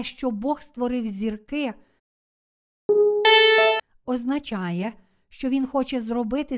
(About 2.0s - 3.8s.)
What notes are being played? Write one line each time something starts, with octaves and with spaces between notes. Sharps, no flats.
G#4
A4
E5